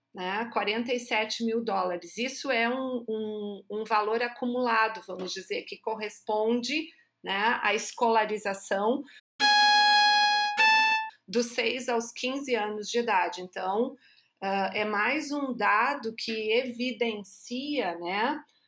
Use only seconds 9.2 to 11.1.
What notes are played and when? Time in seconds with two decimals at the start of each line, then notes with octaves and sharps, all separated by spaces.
9.40 G#5
10.58 A5